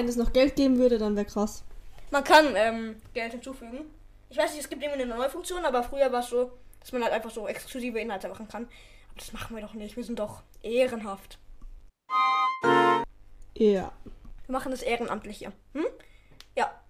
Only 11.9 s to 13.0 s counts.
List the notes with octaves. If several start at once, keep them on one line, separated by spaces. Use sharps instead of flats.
G5 C6 D#6
C#3 A#3 F4 A4 A#5 C6 F6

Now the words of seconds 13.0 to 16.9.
Ja. Wir machen das ehrenamtlich hier. Hm? Ja.